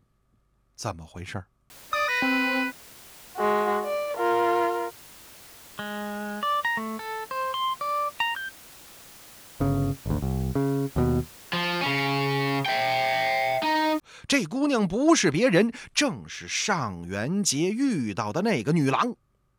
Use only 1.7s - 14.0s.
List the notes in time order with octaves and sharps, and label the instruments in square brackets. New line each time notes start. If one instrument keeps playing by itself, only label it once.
[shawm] D5 [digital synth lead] D#6
[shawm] B4 [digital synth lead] A#6
[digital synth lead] C4
[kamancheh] G#3 F#4
D5
F4 A#4
[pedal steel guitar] G#3
D5
A#5
A3
A4
C5
C6
D5
A#5
G6
[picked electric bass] G1 C#3
G#1 D2
C2
C#3
D#2 B2
[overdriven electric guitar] F3
C#3 C#4
E5 G5
D#4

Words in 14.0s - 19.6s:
这姑娘不是别人，正是上元节遇到的那个女郎。